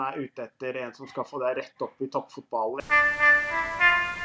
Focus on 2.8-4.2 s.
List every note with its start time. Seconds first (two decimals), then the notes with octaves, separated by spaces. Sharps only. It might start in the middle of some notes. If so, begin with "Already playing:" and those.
2.90 D4
3.20 D4
3.51 E4
3.80 F4